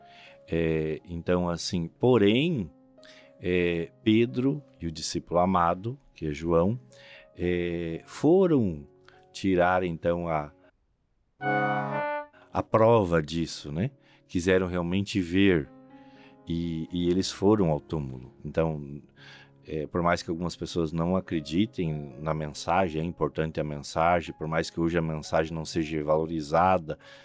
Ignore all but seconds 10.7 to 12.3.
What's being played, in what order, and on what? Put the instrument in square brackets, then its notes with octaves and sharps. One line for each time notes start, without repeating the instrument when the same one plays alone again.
[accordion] G#2 C#3 [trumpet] F#5
[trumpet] D4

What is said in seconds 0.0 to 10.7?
É, então, assim, porém, é, Pedro e o discípulo amado, que é João, é, foram tirar então a,